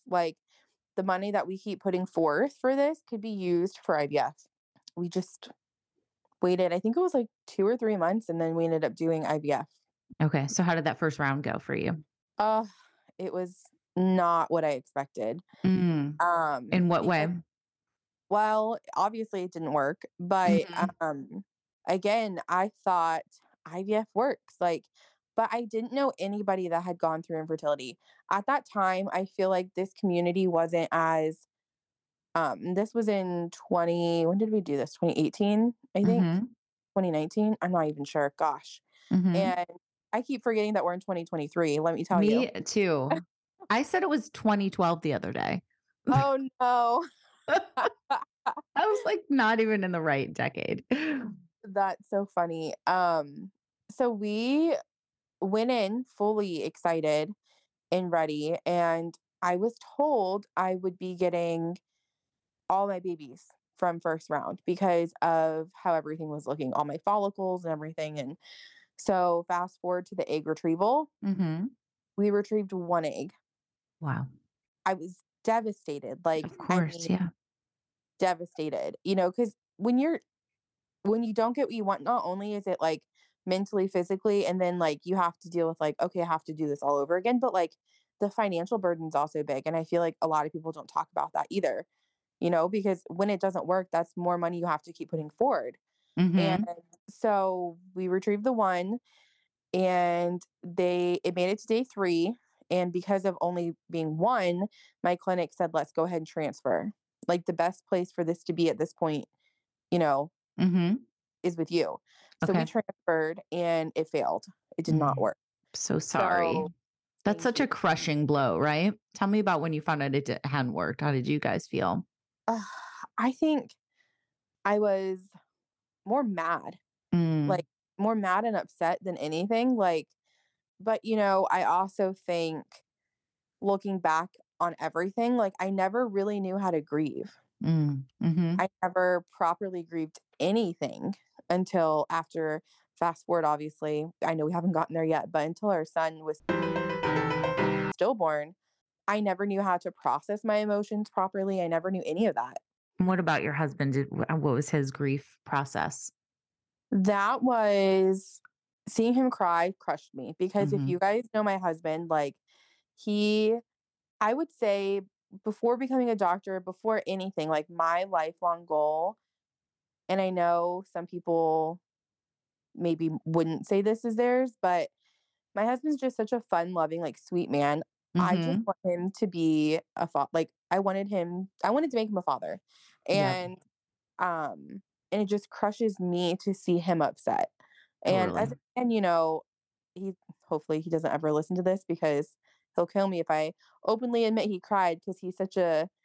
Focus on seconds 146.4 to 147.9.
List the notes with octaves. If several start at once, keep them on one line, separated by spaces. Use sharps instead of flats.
F#2 E3 G3 C5
B4
C5
B4
E2 C3 D#3 B4
A4
B4
C5
C2 C3 D#3 G3 B4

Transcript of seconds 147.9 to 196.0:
stillborn i never knew how to process my emotions properly i never knew any of that What about your husband? Did, what was his grief process? that was seeing him cry crushed me because Mhm. if you guys know my husband like he i would say before becoming a doctor before anything like my lifelong goal and i know some people maybe wouldn't say this is theirs but my husband's just such a fun loving like sweet man. I just Mhm. want him to be a fa- like i wanted him i wanted to make him a father and um and it just crushes me to see him upset. And as and you know he hopefully he doesn't ever listen to this because he'll kill me if i openly admit he cried because he's such a